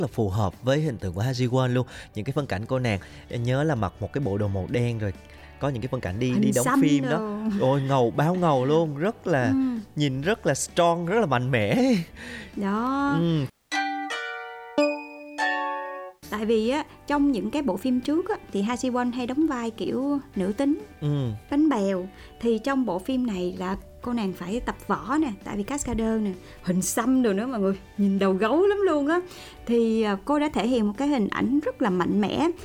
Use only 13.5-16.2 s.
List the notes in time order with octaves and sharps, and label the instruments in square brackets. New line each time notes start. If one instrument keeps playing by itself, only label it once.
[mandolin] D4 F4 G4 [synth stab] B6
[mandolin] A#4 D5 F#5
[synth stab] D4 D#7
[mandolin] F#4 C#5 A5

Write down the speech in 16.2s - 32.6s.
tại vì á trong những cái bộ phim trước á thì Ha Won hay đóng vai kiểu nữ tính ừ. bánh bèo thì trong bộ phim này là cô nàng phải tập võ nè tại vì cascader nè hình xăm rồi nữa mọi người nhìn đầu gấu lắm luôn á thì à, cô đã thể hiện một cái hình ảnh rất là mạnh mẽ